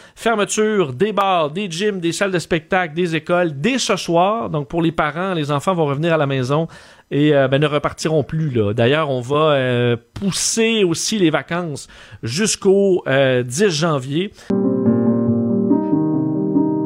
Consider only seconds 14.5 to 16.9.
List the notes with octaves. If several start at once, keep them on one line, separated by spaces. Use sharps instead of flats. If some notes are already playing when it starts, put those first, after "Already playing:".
Already playing: A#2 G3 C4
C4
A#2
A#2
A#2
G3
D#4
D#3
C3
G3
D#4